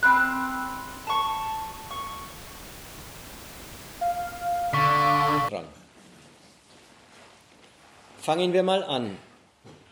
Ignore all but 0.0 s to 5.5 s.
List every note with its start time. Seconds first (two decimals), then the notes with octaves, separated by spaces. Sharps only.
0.03 C4 B5 F#6
1.07 A5 C#6
1.91 C#6
4.01 F5
4.73 D3 C#6 B6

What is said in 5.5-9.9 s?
dran? Fangen wir mal an.